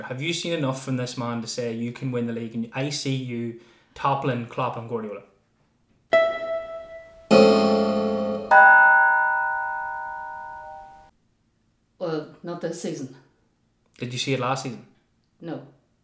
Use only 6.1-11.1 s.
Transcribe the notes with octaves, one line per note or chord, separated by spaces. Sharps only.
E5
F2 G#2 F3 A3 C4 C#4
D#5 G5 A#5 B5 F#6 G#6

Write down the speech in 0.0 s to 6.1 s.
Have you seen enough from this man to say you can win the league? And I see you toppling Klopp and Guardiola.